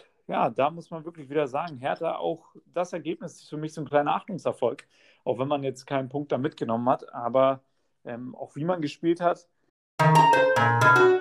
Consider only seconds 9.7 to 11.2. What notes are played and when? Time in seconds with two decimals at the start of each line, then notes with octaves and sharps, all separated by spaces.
9.99 D#3
10.15 A#5
10.33 C5
10.56 A#2
10.81 B2
10.96 F#4